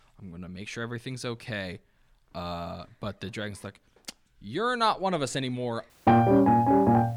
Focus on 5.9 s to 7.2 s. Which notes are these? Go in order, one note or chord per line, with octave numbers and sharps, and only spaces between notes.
A#2 G5
G3 C#4
A#2 G#5
G3 C#4 G#5
A#2 G#5
G5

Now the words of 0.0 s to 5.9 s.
I'm gonna make sure everything's okay. Uh, but the dragon's like, you're not one of us anymore.